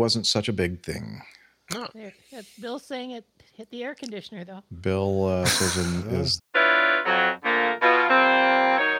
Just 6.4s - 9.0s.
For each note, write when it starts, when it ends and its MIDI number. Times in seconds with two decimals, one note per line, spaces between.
6.55 6.98 59
6.55 6.98 62
6.55 6.98 64
6.55 6.98 65
6.55 6.98 71
6.55 6.98 73
7.06 7.30 41
7.06 7.30 54
7.44 7.71 46
7.44 7.71 50
7.44 7.71 53
7.44 7.71 57
7.44 7.71 58
7.44 7.71 70
7.82 8.08 47
7.82 8.08 65
8.09 8.78 53
8.09 8.78 55
8.09 8.78 58
8.09 8.78 60
8.78 8.97 51
8.78 8.97 54
8.78 8.97 63
8.78 8.97 73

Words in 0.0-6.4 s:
wasn't such a big thing. There, Bill's saying it hit the air conditioner, though. Bill uh, says, in, "Is